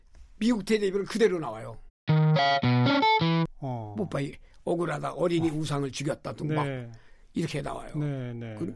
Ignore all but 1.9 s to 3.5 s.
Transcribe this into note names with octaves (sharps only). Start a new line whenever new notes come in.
D#3
C#5 F5
B2
C#4 D4
A4
E3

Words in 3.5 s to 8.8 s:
어. 뽀빠이 억울하다 어린이 어. 우상을 죽였다 등막 네. 이렇게 나와요. 네, 네. 그,